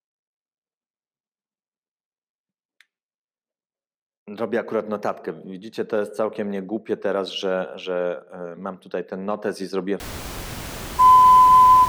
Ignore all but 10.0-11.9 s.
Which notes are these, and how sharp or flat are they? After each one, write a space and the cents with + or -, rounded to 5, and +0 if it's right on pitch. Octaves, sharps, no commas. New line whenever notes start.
B5 +40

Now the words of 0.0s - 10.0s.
Robię akurat notatkę. Widzicie, to jest całkiem niegłupie teraz, że, że e, mam tutaj ten notes i zrobiłem